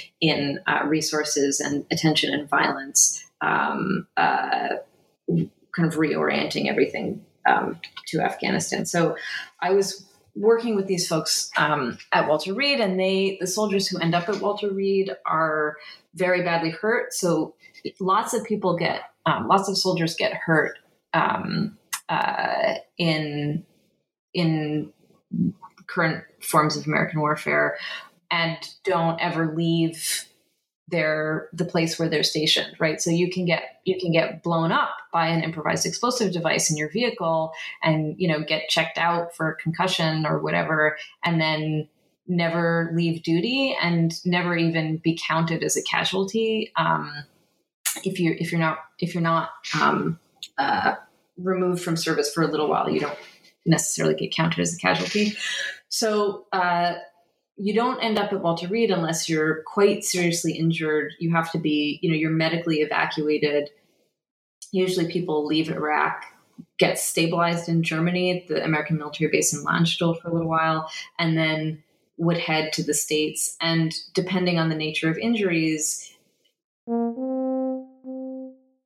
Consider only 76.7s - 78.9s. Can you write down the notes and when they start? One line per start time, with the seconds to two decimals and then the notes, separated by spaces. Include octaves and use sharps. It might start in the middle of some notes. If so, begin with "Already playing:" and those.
76.88 A#3
77.17 C4
78.05 C4